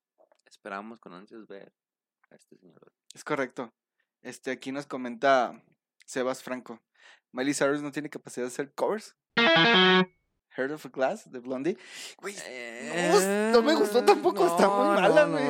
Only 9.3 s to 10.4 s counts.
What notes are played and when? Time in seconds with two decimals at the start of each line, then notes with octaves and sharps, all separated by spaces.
9.38 A#3
9.47 E4
9.56 E3
9.65 A#3
9.73 F#3